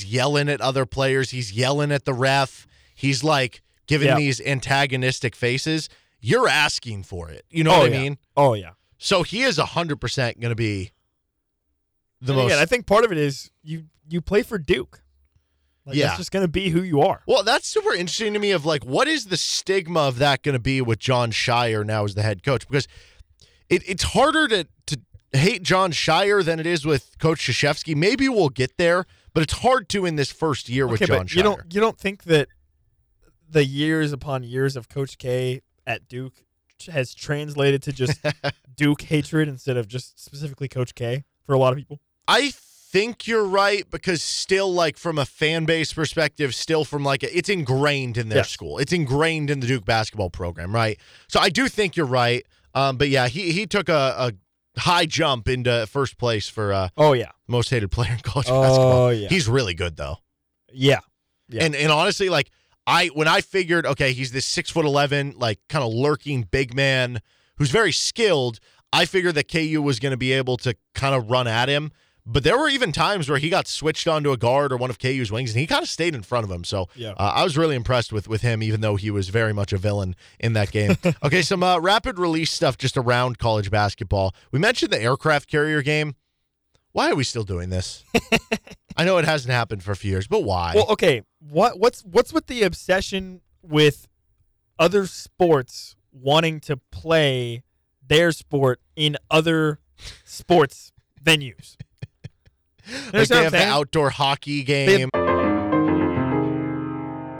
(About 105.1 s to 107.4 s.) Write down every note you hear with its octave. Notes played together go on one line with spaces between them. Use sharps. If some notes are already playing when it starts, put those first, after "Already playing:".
F2 D5
F2 C5
G#2 D5
G#2
D#3 C5
F2
F2
C3
D#3 G#4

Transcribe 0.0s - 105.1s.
yelling at other players, he's yelling at the ref, he's like giving Yeah. these antagonistic faces. You're asking for it. You know oh what I yeah. mean? Oh yeah. So he is hundred percent going to be the And most. again, I think part of it is you you play for Duke. Like, Yeah. that's just gonna be who you are. well, that's super interesting to me. Of like, what is the stigma of that going to be with Jon Scheyer now as the head coach? Because it, it's harder to to hate Jon Scheyer than it is with Coach Krzyzewski. Maybe we'll get there, but it's hard to in this first year with Jon Scheyer. you don't you don't think that the years upon years of Coach K at Duke has translated to just Duke hatred instead of just specifically Coach K for a lot of people? I think you're right because still like from a fan base perspective, still from like a, it's ingrained in their school. It's ingrained in the Duke basketball program, right? So I do think you're right. Um, but yeah, he he took a, a high jump into first place for uh, Oh yeah, most hated player in college Oh, basketball. yeah. He's really good though. yeah. Yeah. And and honestly, like I when I figured, okay, he's this six foot eleven, like kind of lurking big man who's very skilled. I figured that KU was going to be able to kind of run at him. But there were even times where he got switched onto a guard or one of KU's wings, and he kind of stayed in front of him. So Yeah. uh, I was really impressed with with him, even though he was very much a villain in that game. okay, some uh, rapid release stuff just around college basketball. We mentioned the aircraft carrier game. Why are we still doing this? I know it hasn't happened for a few years, but why? Well, okay. What what's what's with the obsession with other sports wanting to play their sport in other sports venues? Like they have the outdoor hockey They game.